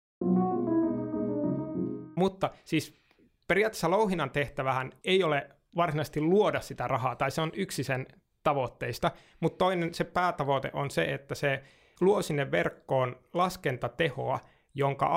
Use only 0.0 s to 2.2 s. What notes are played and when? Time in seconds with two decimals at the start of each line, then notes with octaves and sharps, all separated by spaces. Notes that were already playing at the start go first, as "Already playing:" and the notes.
0.21 B2 F#3 F4
0.36 F#4
0.51 B2 G#3 F4
0.67 E4
0.82 B2 G#3 D#4
0.98 D#4
1.13 B2 G#3 D#4
1.28 D4
1.43 C#3 F3 G#3 D#4
1.59 D#4
1.74 C3 F3 G#3